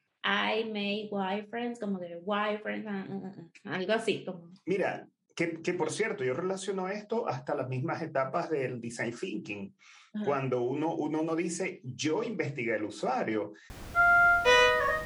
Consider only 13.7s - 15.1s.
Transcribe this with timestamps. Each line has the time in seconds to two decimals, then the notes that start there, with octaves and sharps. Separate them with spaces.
13.96 F5
14.45 B4 D#5
14.80 C#5
14.88 D#5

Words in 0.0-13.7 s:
I made wireframes, como de wireframes, ah, ah, ah, algo así, como Mira, que, que por cierto, yo relaciono esto hasta las mismas etapas del design thinking. Ajá. Cuando uno, uno no dice yo investigué el usuario,